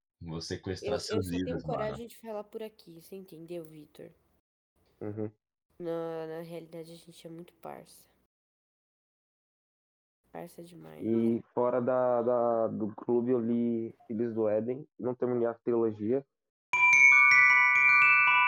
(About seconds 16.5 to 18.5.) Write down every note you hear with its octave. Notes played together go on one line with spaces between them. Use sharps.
B5 D7
C#7
D6 F#6
B6
B5 B6
D7
D6 F#6
E7
B5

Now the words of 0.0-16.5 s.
Vou Eu, sequestrar eu só seus tenho livros, mano. coragem de falar por aqui, você entendeu, Vitor? Uhum. Na, na realidade, a gente é muito parça. Parça demais. E fora da, da- do clube eu li Filhos do Éden, não terminei a trilogia.